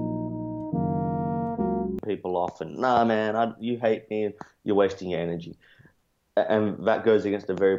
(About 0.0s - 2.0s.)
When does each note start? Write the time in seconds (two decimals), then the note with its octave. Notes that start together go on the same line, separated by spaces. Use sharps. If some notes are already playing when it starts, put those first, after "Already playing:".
Already playing: A#1 A#2 F#3 A#3 D#4
0.31 D#4
0.72 F#1 F#2 D#3 A#3
1.57 C#2 C#3 F#3 A#3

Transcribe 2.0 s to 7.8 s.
people off and nah man, I, you hate me, and you're wasting your energy, and that goes against the very